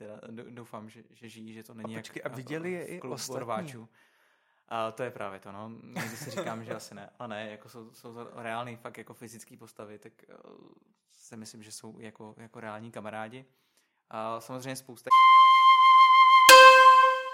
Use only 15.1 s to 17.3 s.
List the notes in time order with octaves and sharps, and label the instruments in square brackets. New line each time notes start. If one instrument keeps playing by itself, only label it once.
[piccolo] C6
[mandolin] C5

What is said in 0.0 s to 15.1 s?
teda doufám, že, že žijí, že to není a počkej, jak a viděli je i ostatní. A to je právě to, no. Někdy si říkám, že asi ne. A ne, jako jsou, jsou reální fakt jako fyzické postavy, tak uh, si myslím, že jsou jako, jako reální kamarádi. Samozřejmě spousta